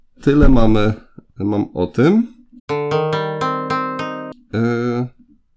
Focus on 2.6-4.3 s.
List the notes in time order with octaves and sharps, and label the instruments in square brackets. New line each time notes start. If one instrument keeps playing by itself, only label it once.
[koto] D3
D#3
G3
C4
C4
D#4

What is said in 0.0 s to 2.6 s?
Tyle mamy, mam o tym.